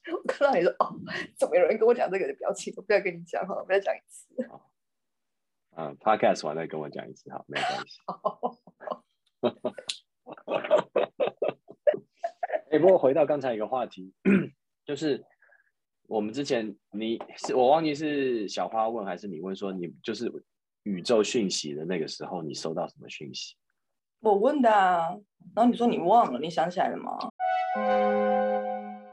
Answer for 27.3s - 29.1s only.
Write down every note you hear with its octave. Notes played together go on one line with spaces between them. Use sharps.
E5 F#5
G#3 C5 F#5 G5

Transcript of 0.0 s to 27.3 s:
我看到你说哦，怎么有人跟我讲这个的表情，我不要跟你讲好了，不要讲一次。嗯，podcast 完再跟我讲一次，好，没有关系。哎，不过回到刚才一个话题，就是我们之前你是我忘记是小花问还是你问说你就是宇宙讯息的那个时候，你收到什么讯息？我问的啊，然后你说你忘了，你想起来了吗？